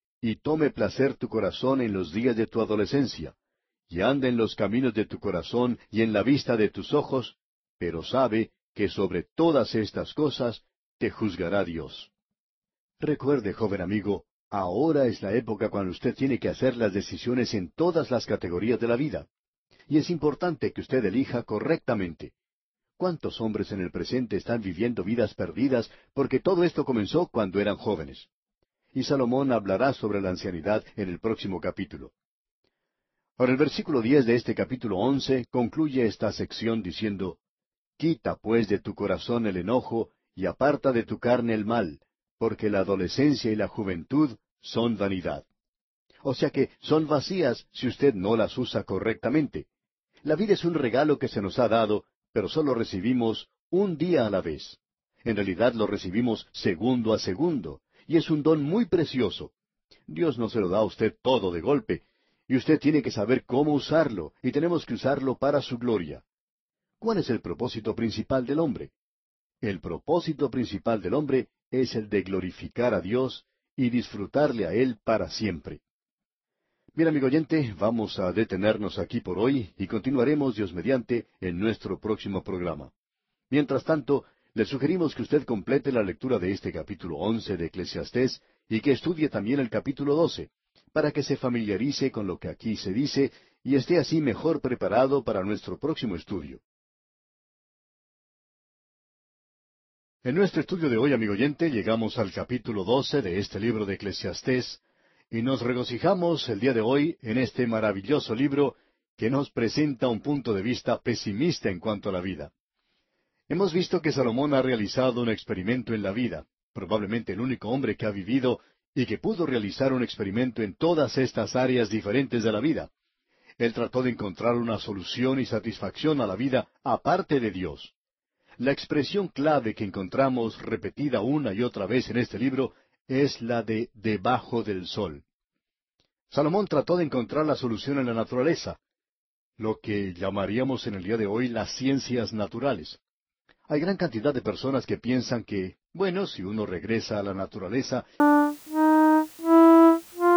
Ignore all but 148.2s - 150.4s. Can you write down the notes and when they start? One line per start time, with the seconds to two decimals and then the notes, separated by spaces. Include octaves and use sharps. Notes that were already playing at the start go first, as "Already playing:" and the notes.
Already playing: D4
148.69 D#4
149.42 E4
150.15 F4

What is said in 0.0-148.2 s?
y tome placer tu corazón en los días de tu adolescencia, y anda en los caminos de tu corazón y en la vista de tus ojos, pero sabe que sobre todas estas cosas te juzgará Dios. Recuerde, joven amigo, ahora es la época cuando usted tiene que hacer las decisiones en todas las categorías de la vida. Y es importante que usted elija correctamente. ¿Cuántos hombres en el presente están viviendo vidas perdidas porque todo esto comenzó cuando eran jóvenes? Y Salomón hablará sobre la ancianidad en el próximo capítulo. Ahora el versículo diez de este capítulo once concluye esta sección diciendo Quita pues de tu corazón el enojo y aparta de tu carne el mal, porque la adolescencia y la juventud son vanidad. O sea que son vacías si usted no las usa correctamente. La vida es un regalo que se nos ha dado pero solo recibimos un día a la vez. En realidad lo recibimos segundo a segundo, y es un don muy precioso. Dios no se lo da a usted todo de golpe, y usted tiene que saber cómo usarlo, y tenemos que usarlo para su gloria. ¿Cuál es el propósito principal del hombre? El propósito principal del hombre es el de glorificar a Dios y disfrutarle a Él para siempre. Bien, amigo oyente, vamos a detenernos aquí por hoy y continuaremos, Dios mediante, en nuestro próximo programa. Mientras tanto, le sugerimos que usted complete la lectura de este capítulo once de Eclesiastés y que estudie también el capítulo doce, para que se familiarice con lo que aquí se dice y esté así mejor preparado para nuestro próximo estudio. En nuestro estudio de hoy, amigo oyente, llegamos al capítulo doce de este libro de Eclesiastés, y nos regocijamos el día de hoy en este maravilloso libro que nos presenta un punto de vista pesimista en cuanto a la vida. Hemos visto que Salomón ha realizado un experimento en la vida, probablemente el único hombre que ha vivido y que pudo realizar un experimento en todas estas áreas diferentes de la vida. Él trató de encontrar una solución y satisfacción a la vida aparte de Dios. La expresión clave que encontramos repetida una y otra vez en este libro es la de debajo del sol. Salomón trató de encontrar la solución en la naturaleza, lo que llamaríamos en el día de hoy las ciencias naturales. Hay gran cantidad de personas que piensan que, bueno, si uno regresa a la naturaleza,